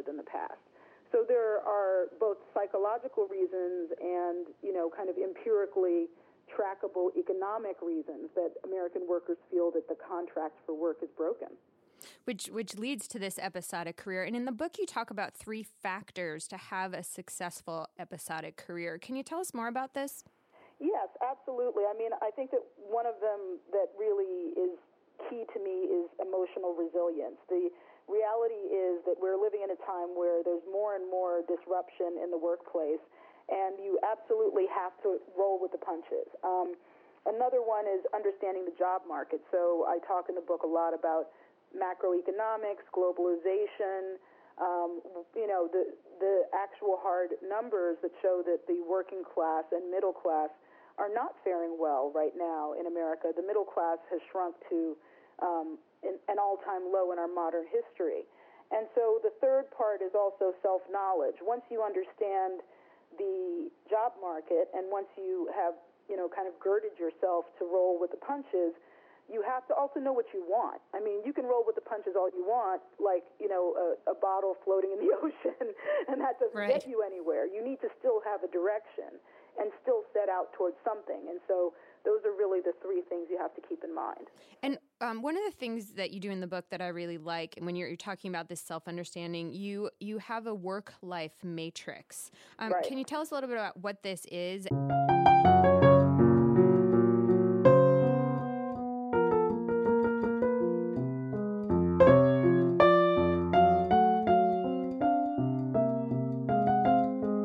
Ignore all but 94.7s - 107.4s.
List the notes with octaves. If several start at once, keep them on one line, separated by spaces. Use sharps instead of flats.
C#3
F5
F3 G5
G5
F#2 F#5
C#5
C#3 C#5
A#2
F#3
A#2
F#3
C#3 C5
B3
B3
B3
F3 A#4
A4
A#3
A#4
A#3 A#4
A#4
A#3 A#4
B4
F3
C3
G#3
F2
C5
C3 C#5
F3
F3 D5
F2
F#3 F5
A3 F#5
F#3 F5
C4
D4 F5
C3
A#3 E5
C3
G#3 F5
F#5
C4 F5
G#3